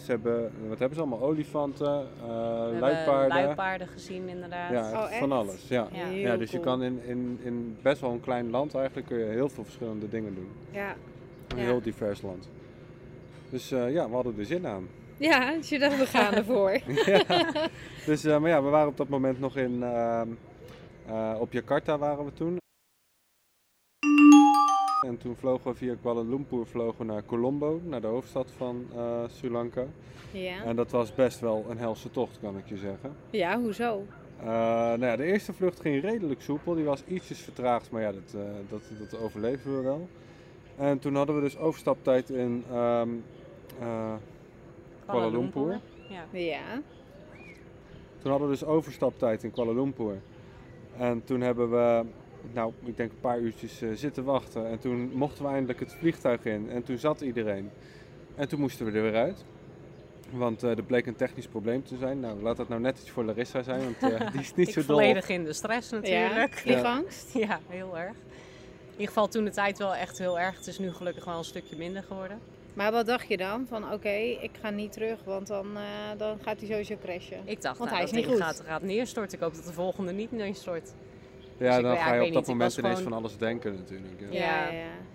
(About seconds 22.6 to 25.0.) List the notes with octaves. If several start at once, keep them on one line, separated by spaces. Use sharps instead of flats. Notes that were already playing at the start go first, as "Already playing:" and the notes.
D4
D4
G#5
D6
G5
D#6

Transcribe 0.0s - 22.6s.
ze hebben, wat hebben ze allemaal? Olifanten, eh We hebben luipaarden. luipaarden gezien inderdaad. Ja, Oh, echt van alles. Ja. Ja. Heel Ja, dus je kan in, in, in best wel een klein land eigenlijk kun je heel veel verschillende dingen doen. Ja. Een Ja. heel divers land. Dus eh, ja, we hadden er zin aan. Ja, dus je dacht, we gaan ervoor. Dus, eh, maar ja, we waren op dat moment nog in, ehm, eh, op Jakarta waren we toen.